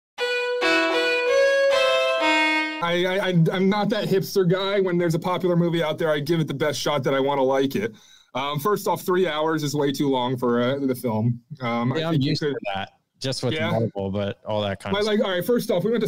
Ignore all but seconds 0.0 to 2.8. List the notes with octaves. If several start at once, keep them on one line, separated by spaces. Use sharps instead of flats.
B4
E4 F#4
B4
C#5
C5 E5
D#4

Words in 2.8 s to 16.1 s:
I, I, I'm not that hipster guy. When there's a popular movie out there, I give it the best shot that I want to like it. Um, first off, three hours is way too long for uh, the film. Um, Yeah, I you used could, to that. Just with Yeah. Marvel, but all that kind But of like, all right, first off, we went to